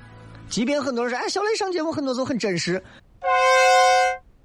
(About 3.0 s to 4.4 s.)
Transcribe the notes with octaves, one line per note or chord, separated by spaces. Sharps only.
C5 F#5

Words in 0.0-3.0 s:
即便很多人说，哎，小雷上节目很多时候很真实，